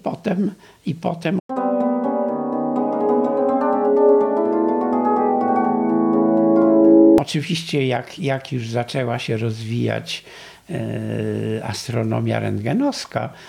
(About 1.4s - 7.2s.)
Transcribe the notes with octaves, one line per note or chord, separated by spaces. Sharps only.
C4
G3 B3
A#3 B3
G3 C#4
D#3
D#3
G#3 B3
A#3
G#3
B3
C#3 B3
C4
C#3 C4
D4
G#3 C#4
C#4
G#3 D4
C#4
A3 D4
E4
B2
F4
A3 F4
F#4
B2 G#4
G#4
G#3 G4
A2 F#4
G4
F#4
E3
E3
C#3
E3
F4
C#3 E4
E3